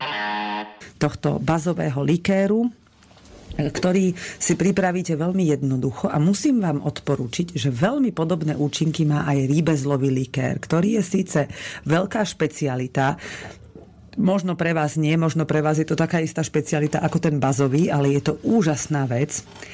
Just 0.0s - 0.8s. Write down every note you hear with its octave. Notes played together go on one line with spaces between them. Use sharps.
C3
D3
G#2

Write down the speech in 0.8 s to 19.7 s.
tohto bazového likéru, ktorý si pripravíte veľmi jednoducho a musím vám odporúčiť, že veľmi podobné účinky má aj rýbezlový likér, ktorý je síce veľká špecialita, možno pre vás nie, možno pre vás je to taká istá špecialita ako ten bazový, ale je to úžasná vec.